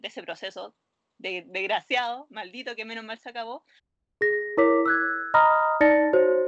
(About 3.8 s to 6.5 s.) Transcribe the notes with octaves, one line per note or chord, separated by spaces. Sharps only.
G#4 A#6
E4 A#4 C#5 D6 B6
E6 F#6 G#6
D#5 A#5 B5 D#6 F6 A#6
D#4 D5 A5 A6 A#6 C#7
F#4 C5 C#5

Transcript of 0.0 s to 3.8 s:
ese proceso desgraciado, maldito, que menos mal se acabó,